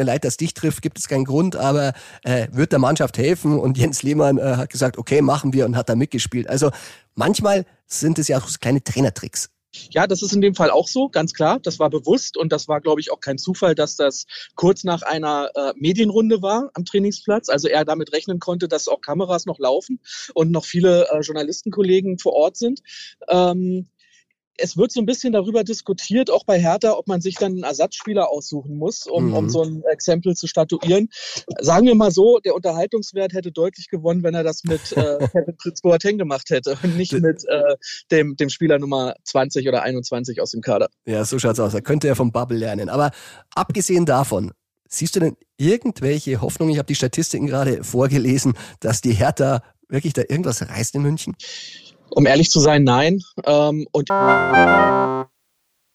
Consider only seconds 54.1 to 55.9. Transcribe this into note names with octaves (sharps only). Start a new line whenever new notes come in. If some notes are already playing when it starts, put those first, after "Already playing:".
Already playing: G3
C3
F5
F2
F2 G5
G3 F5
D#5
C3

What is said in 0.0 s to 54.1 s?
leid, dass dich trifft, gibt es keinen Grund, aber äh, wird der Mannschaft helfen? Und Jens Lehmann äh, hat gesagt, okay, machen wir und hat da mitgespielt. Also manchmal sind es ja auch so kleine Trainertricks Ja, das ist in dem Fall auch so, ganz klar. Das war bewusst und das war, glaube ich, auch kein Zufall, dass das kurz nach einer äh, Medienrunde war am Trainingsplatz. Also er damit rechnen konnte, dass auch Kameras noch laufen und noch viele äh, Journalistenkollegen vor Ort sind. Ähm, es wird so ein bisschen darüber diskutiert, auch bei Hertha, ob man sich dann einen Ersatzspieler aussuchen muss, um, mhm. um so ein Exempel zu statuieren. Sagen wir mal so, der Unterhaltungswert hätte deutlich gewonnen, wenn er das mit äh, Kevin Pritz Boateng gemacht hätte und nicht mit äh, dem, dem Spieler Nummer 20 oder 21 aus dem Kader. Ja, so schaut's aus. Er könnte ja vom Bubble lernen. Aber abgesehen davon, Siehst du denn irgendwelche Hoffnungen? Ich habe die Statistiken gerade vorgelesen, dass die Hertha wirklich da irgendwas reißt in München? Um ehrlich zu sein, nein. Ähm, und